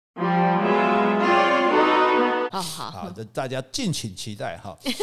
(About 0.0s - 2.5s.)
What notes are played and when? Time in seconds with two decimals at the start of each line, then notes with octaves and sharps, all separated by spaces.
0.18 F3 G3
0.60 F#3 G#3 B3 F4 E5
1.23 C4 F4 C#5 D5 C6
1.69 D#4 F#4 A4 B4
2.16 B3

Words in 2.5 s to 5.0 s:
好好好，大家敬请期待哈。